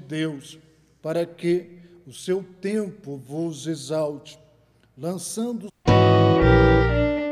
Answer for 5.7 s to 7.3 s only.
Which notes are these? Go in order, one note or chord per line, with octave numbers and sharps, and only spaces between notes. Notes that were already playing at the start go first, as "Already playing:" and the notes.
G#2 D#3 E3 C#4 F#4 D#5
A#1 G4 A#4
D4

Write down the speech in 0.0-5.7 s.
Deus, para que o seu tempo vos exalte lançando